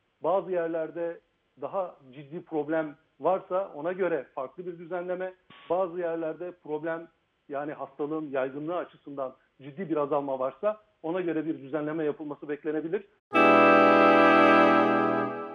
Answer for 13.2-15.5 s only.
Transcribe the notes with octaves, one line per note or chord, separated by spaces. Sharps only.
B2 G#3 D4 E4 G4 G#4